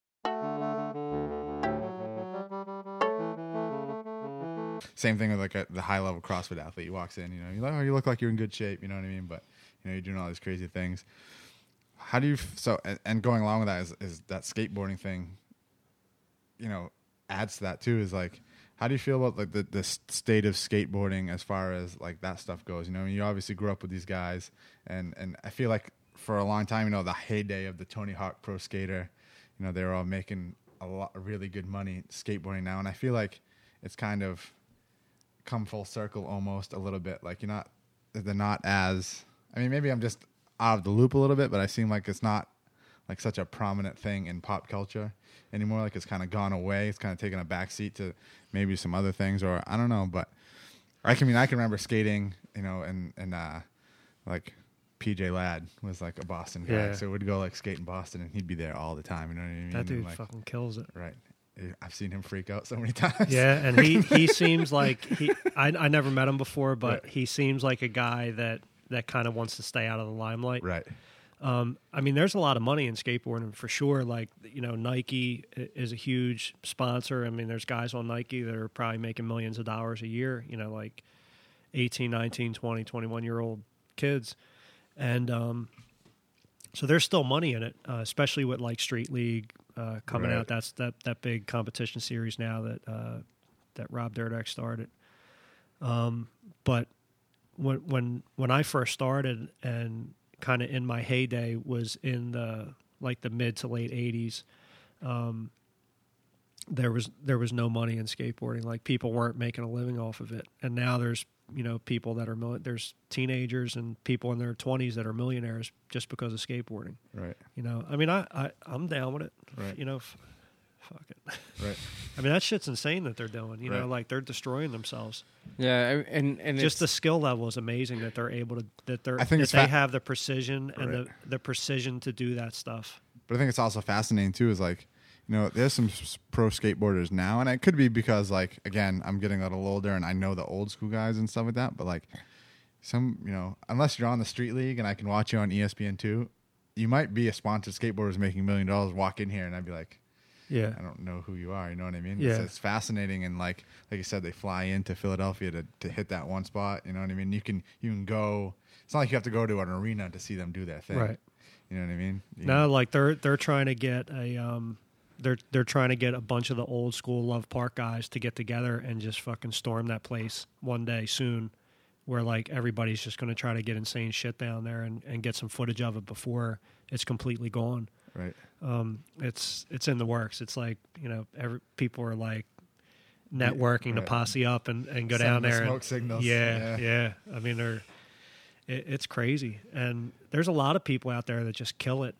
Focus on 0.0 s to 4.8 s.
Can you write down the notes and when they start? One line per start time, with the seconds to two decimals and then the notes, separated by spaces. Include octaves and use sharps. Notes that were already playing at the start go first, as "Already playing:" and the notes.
0.25 A3 F#4 A4
0.42 D3
0.60 A3
0.77 D3
0.94 D3
1.11 D2
1.29 D3
1.46 D2
1.63 A2 E4 G4
1.81 F#3
1.97 A2
2.15 F#3
2.33 G3
2.50 G3
2.66 G3
2.85 G3
3.01 A3 A4 C#5
3.19 E3
3.36 E3
3.54 A3
3.70 C#3
3.88 A3
4.05 A3
4.21 C#3
4.40 E3
4.56 A3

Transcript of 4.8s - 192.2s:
same thing with like a, the high level CrossFit athlete. He walks in, you know, you're like, oh, you look like you're in good shape. You know what I mean? But you know, you're doing all these crazy things. How do you so and, and going along with that is, is that skateboarding thing? You know, adds to that too. Is like, how do you feel about like the the state of skateboarding as far as like that stuff goes? You know, I mean, you obviously grew up with these guys, and and I feel like for a long time, you know, the heyday of the Tony Hawk Pro Skater, you know, they were all making a lot of really good money skateboarding now, and I feel like it's kind of come full circle almost a little bit. Like you're not they're not as I mean maybe I'm just out of the loop a little bit, but I seem like it's not like such a prominent thing in pop culture anymore. Like it's kind of gone away. It's kind of taken a backseat to maybe some other things, or I don't know. But I can I mean I can remember skating, you know, and and uh, like PJ Ladd was like a Boston guy, Yeah. so we'd go like skate in Boston, and he'd be there all the time. You know what I mean? That dude like, fucking kills it. right. I've seen him freak out so many times. Yeah, and he he seems like he. I I never met him before, but Right. he seems like a guy that that kind of wants to stay out of the limelight. right. Um, I mean, there's a lot of money in skateboarding for sure. Like, you know, Nike is a huge sponsor. I mean, there's guys on Nike that are probably making millions of dollars a year, you know, like 18, 19, 20, 21 year old kids. And um, so there's still money in it, uh, especially with like Street League uh, coming Right. out. That's that, that big competition series now that, uh, that Rob Dyrdek started. Um, but when when when I first started and kind of in my heyday was in the like the mid to late 80s um there was there was no money in skateboarding. Like people weren't making a living off of it. And now there's you know people that are there's teenagers and people in their 20s that are millionaires just because of skateboarding. Right. you know i mean i, I i'm down with it. Right. you know fuck it Right. i mean that shit's insane that they're doing you know like they're destroying themselves Yeah, and and just the skill level is amazing that they're able to that they're I think that they fa- have the precision and Right. the the precision to do that stuff. But I think it's also fascinating too. Is like, you know, there's some pro skateboarders now, and it could be because like again, I'm getting a little older, and I know the old school guys and stuff like that. But like, some you know, unless you're on the street league and I can watch you on ESPN two, you might be a sponsored skateboarder making a million dollars. Walk in here, and I'd be like, Yeah, I don't know who you are. You know what I mean? Yeah. It's, it's fascinating, and like like you said, they fly into Philadelphia to, to hit that one spot. You know what I mean? You can you can go. It's not like you have to go to an arena to see them do their thing. Right. You know what I mean? You no, like they're they're trying to get a um, they're they're trying to get a bunch of the old school Love Park guys to get together and just fucking storm that place one day soon, where like everybody's just going to try to get insane shit down there and and get some footage of it before it's completely gone. Right. um, it's it's in the works. It's like you know, every people are like networking to Right. posse up and, and go Send down the there. and- signals. Yeah, Yeah. yeah, I mean, they're it, it's crazy, and there's a lot of people out there that just kill it